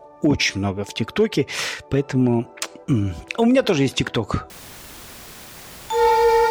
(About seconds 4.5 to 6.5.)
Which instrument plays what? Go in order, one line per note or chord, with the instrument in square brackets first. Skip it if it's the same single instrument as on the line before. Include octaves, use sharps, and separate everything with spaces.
[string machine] A#4 [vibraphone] A5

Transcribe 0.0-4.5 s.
очень много в ТикТоке, поэтому у меня тоже есть ТикТок.